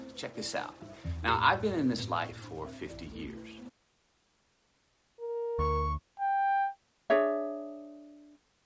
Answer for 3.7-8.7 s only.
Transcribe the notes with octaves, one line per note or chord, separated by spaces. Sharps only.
A#4
D2 C#6
G5
D4 G#4 C#5 E5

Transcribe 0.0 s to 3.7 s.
Check this out. Now, I've been in this life for 50 years.